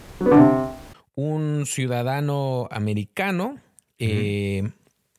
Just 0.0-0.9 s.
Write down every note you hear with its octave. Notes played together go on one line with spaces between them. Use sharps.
F#3
B3
D3
C3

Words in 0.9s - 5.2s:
un ciudadano americano eh,